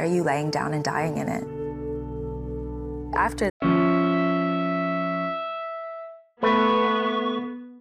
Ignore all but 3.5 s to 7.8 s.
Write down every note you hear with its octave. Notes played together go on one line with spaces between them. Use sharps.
F3 C#4 E5
A3 B3 B4 C#6